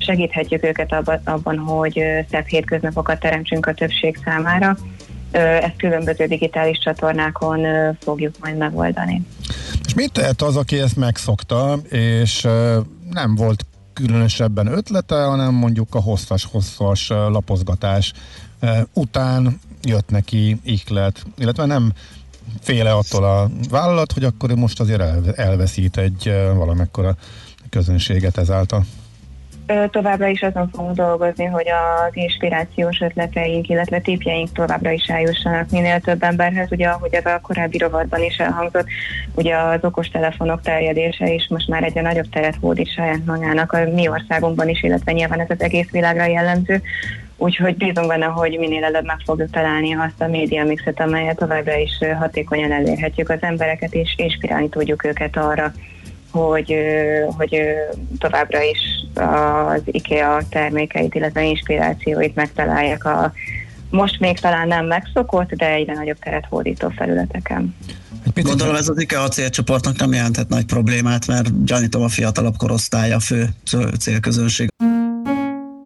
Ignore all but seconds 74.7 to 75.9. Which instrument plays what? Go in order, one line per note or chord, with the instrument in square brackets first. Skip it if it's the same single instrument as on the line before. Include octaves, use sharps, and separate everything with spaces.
[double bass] A#3
C#4